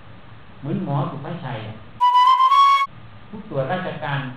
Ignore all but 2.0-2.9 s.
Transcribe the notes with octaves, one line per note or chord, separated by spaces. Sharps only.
B5
B5
C6
C6
C#6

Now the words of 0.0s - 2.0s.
เหมือนหมอสุภชัย